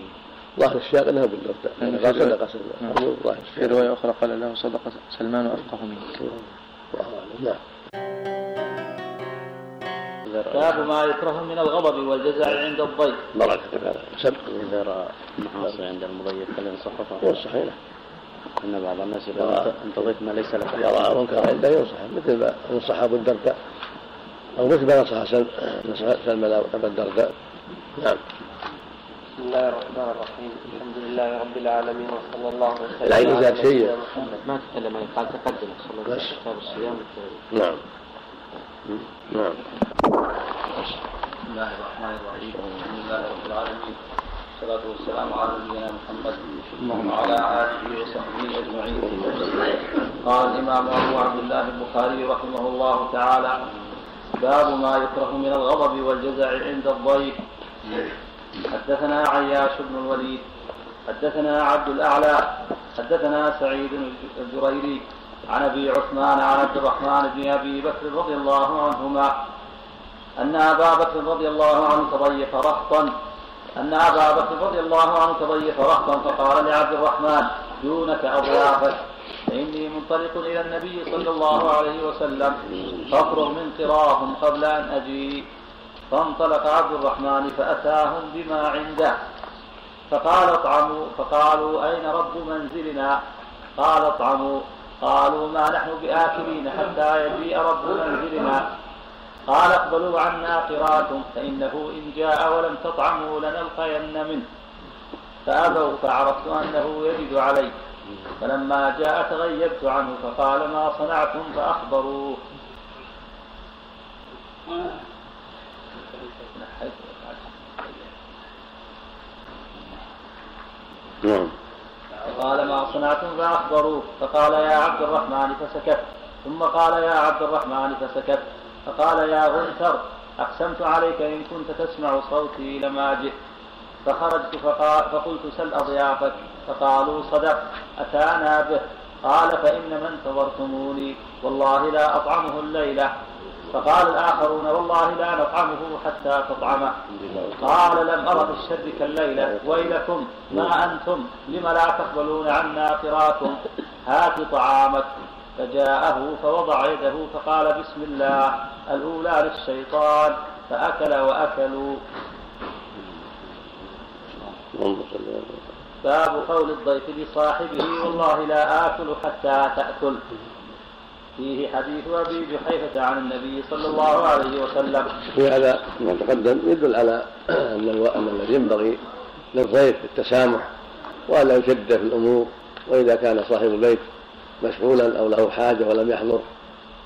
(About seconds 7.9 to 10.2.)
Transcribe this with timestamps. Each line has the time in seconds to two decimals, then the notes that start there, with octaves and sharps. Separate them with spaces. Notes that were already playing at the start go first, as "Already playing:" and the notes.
7.93 C3 F#3 G3
8.25 G3
8.56 C3 F#3 D#4
8.77 E4
8.98 F#4
9.19 C3 F#3
9.81 C3 F#3 F#4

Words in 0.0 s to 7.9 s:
ظاهر السياق انه أبو الدرداء. قال صدق سلمان في رواية أخرى قال له صدق سلمان أفقه منك الله اعلم نعم